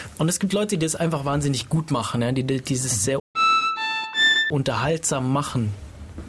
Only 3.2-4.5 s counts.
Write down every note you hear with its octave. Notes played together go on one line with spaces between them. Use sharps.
E6
A5
A6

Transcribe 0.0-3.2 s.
Und es gibt Leute, die das einfach wahnsinnig gut machen, ja, die, die dieses sehr